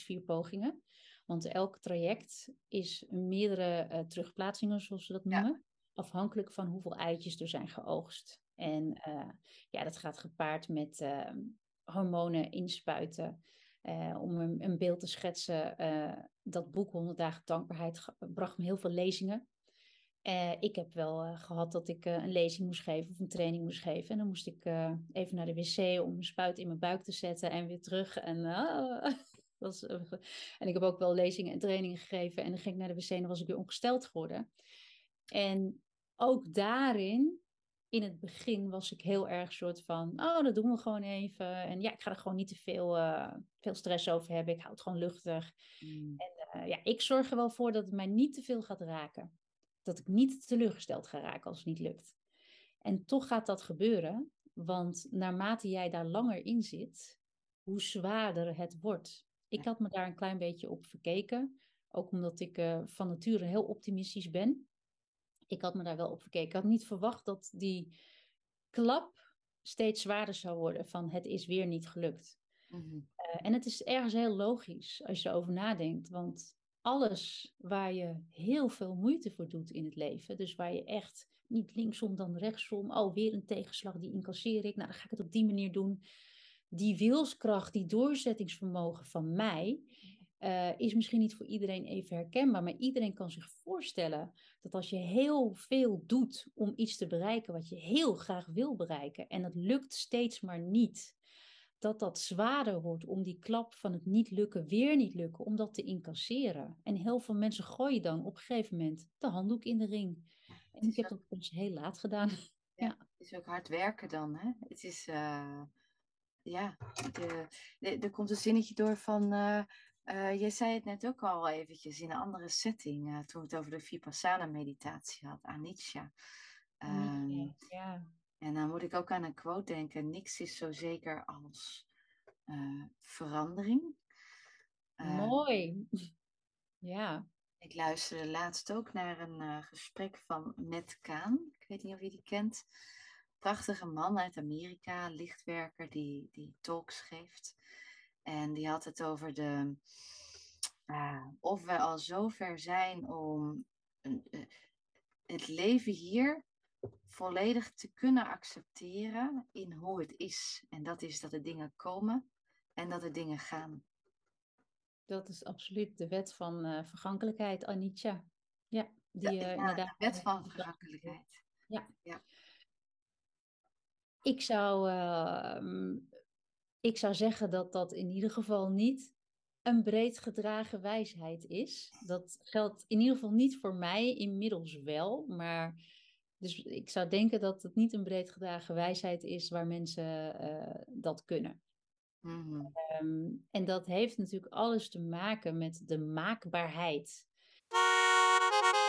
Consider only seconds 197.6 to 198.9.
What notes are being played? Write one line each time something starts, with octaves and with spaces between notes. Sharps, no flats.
F#4 A#4
F#4 A#4
G#4 C5
F#4 A#4
G#4 C5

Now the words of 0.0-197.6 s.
vier pogingen. Want elk traject is meerdere uh, terugplaatsingen, zoals ze dat noemen afhankelijk van hoeveel eitjes er zijn geoogst. En uh, ja, dat gaat gepaard met uh, hormonen inspuiten. Uh, om een, een, beeld te schetsen, dat boek 100 dagen dankbaarheid bracht me heel veel lezingen. ik heb wel gehad dat ik een lezing moest geven of een training moest geven. En dan moest ik even naar de wc om een spuit in mijn buik te zetten en weer terug. En, was, en ik heb ook wel lezingen en trainingen gegeven. En dan ging ik naar de wc en was ik weer ongesteld geworden. En ook daarin, in het begin, was ik heel erg soort van, oh, dat doen we gewoon even. En ja, ik ga er gewoon niet te veel, uh, veel stress over hebben. Ik hou het gewoon luchtig. Mm. En uh, ja, ik zorg er wel voor dat het mij niet te veel gaat raken. Dat ik niet teleurgesteld ga raken als het niet lukt. En toch gaat dat gebeuren, want naarmate jij daar langer in zit, hoe zwaarder het wordt. Ik had me daar een klein beetje op verkeken. Ook omdat ik uh, van nature heel optimistisch ben ik had me daar wel op gekeken. Ik had niet verwacht dat die klap steeds zwaarder zou worden van het is weer niet gelukt. Mhm. Eh, en het is ergens heel logisch als je erover nadenkt, want alles waar je heel veel moeite voor doet in het leven, dus waar je echt niet linksom dan rechtsom, oh weer een tegenslag, die incasseer ik, nou dan ga ik het op die manier doen. Die wilskracht, die doorzettingsvermogen van mij, uh, is misschien niet voor iedereen even herkenbaar, maar iedereen kan zich voorstellen dat als je heel veel doet om iets te bereiken wat je heel graag wil bereiken en het lukt steeds maar niet, dat dat zwaarder wordt om die klap van het niet lukken, weer niet lukken, om dat te incasseren. En heel veel mensen gooien dan op een gegeven moment de handdoek in de ring. En ik heb dat dus heel laat gedaan. Ja, Het is ook hard werken dan, hè? Het is, uh, ja, de, de, er komt een zinnetje door van, uh, uh, je zei het net ook al eventjes in een andere setting, uh, toen we het over de Vipassana-meditatie had, Anicca. Um, ja. En dan moet ik ook aan een quote denken, niks is zo zeker als uh, verandering. Mooi. Ja. Ik luisterde laatst ook naar een gesprek van Matt Kaan. Ik weet niet of je die kent. Prachtige man uit Amerika, lichtwerker die, die talks geeft. En die had het over de, uh, of we al zover zijn om uh, het leven hier volledig te kunnen accepteren in hoe het is. En dat is dat er dingen komen en dat er dingen gaan. Dat is absoluut de wet van uh, vergankelijkheid, Anitja. Ja, die, ja, inderdaad, de wet van vergankelijkheid. Ja. ja. Ik zou ehm, ik zou zeggen dat dat in ieder geval niet een breed gedragen wijsheid is. Dat geldt in ieder geval niet voor mij, inmiddels wel. Maar dus ik zou denken dat het niet een breed gedragen wijsheid is waar mensen uh, dat kunnen. Mm-hmm. Um, en dat heeft natuurlijk alles te maken met de maakbaarheid